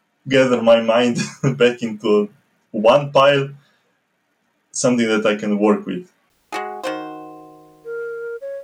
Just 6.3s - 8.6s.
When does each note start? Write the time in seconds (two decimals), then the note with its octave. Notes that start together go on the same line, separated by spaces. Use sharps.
6.52 G#3 F#4 G#4
6.83 D#3 F#4 C5
7.85 A#4
8.41 C#5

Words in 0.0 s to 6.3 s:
gather my mind back into one pile something that I can work with